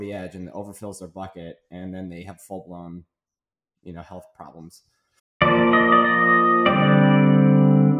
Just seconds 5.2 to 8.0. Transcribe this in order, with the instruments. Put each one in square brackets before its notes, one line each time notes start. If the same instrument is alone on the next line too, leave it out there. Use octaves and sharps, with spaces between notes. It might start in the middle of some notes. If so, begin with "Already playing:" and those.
[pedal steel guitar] F3 A#3 D5
D#5
D5
D#5
D3 G3 C4 D5